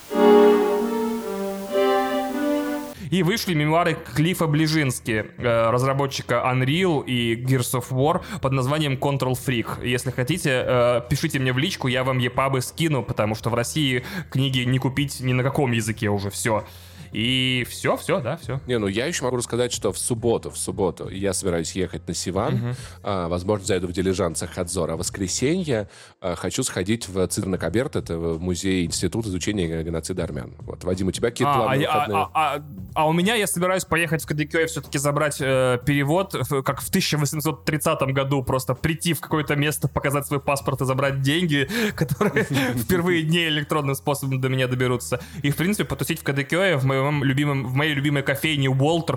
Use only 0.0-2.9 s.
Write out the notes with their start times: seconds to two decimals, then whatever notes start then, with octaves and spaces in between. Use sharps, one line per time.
0.12 G3 A#3 D4 F#4 G#4 A#4
0.79 A#3 A4
1.21 G3
1.71 C4 G4 D5
2.29 B3 D4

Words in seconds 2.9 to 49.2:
И вышли мемуары Клифа Ближински, э, разработчика Unreal и Gears of War под названием Control Freak. Если хотите, э, пишите мне в личку, я вам епабы скину, потому что в России книги не купить ни на каком языке уже, все. И все, все, да, все. Не, ну я еще могу рассказать, что в субботу, в субботу я собираюсь ехать на Сиван. Угу. А, возможно, зайду в дилижанцах Хадзора. А воскресенье а, хочу сходить в Цирнакаберт, это музей Институт изучения геноцида армян. Вот, Вадим, у тебя какие а, планы а, а, а, а у меня я собираюсь поехать в Кадикё и все-таки забрать э, перевод, как в 1830 году, просто прийти в какое-то место, показать свой паспорт и забрать деньги, которые впервые не электронным способом до меня доберутся. И, в принципе, потусить в Кадикё в моем моем любимом, в моей любимой кофейне Уолтер,